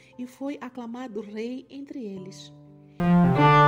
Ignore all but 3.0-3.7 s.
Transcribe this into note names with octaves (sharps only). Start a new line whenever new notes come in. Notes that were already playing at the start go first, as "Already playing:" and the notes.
Already playing: F3
C3
D3 D4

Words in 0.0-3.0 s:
e foi aclamado rei entre eles.